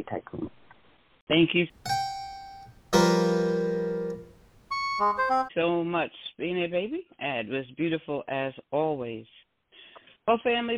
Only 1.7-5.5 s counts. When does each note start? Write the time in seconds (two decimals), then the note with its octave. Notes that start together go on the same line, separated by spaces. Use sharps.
1.86 F#5 G5
2.93 F3 G3 A#3 F4 A#4 B4
4.71 C#6
5.00 G#3
5.18 C5
5.30 C4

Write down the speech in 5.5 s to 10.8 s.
so much, being a baby. It was beautiful as always. Well, family,